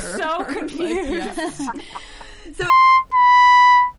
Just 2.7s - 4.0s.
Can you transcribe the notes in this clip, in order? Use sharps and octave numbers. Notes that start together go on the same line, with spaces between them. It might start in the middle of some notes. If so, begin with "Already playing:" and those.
Already playing: C6
B5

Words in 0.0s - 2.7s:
her. so Like, confused. yeah. So